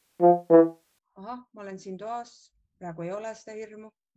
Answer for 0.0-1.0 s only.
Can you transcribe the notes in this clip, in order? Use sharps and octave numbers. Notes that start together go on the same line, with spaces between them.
F3
E3